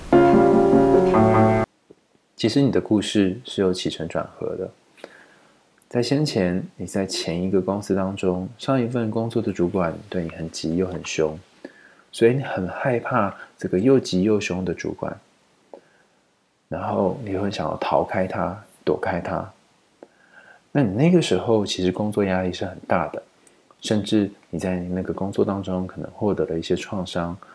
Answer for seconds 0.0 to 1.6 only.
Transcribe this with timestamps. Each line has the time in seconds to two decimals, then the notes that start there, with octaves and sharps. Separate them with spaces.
0.13 C#3 F4
0.33 G3
0.53 G3
0.73 C#3
0.94 F#3
1.14 A2
1.34 A2